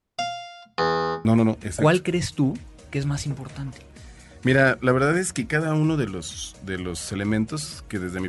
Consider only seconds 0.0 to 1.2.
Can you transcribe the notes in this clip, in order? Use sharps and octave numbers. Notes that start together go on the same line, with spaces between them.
F5
E2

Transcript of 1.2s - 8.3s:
No, no, no. ¿Cuál crees tú que es más importante? Mira, la verdad es que cada uno de los, de los elementos que desde mi